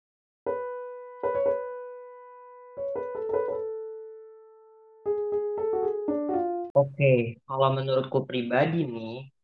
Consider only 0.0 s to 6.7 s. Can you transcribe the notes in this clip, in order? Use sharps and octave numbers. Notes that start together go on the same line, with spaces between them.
B4
B4
C#5
B4
C#5
B4
A4
A4
B4
B4
A4
G#4
G#4
A4
F#4
G#4
D4
F#4
F4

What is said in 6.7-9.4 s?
Oke, kalau menurutku pribadi nih,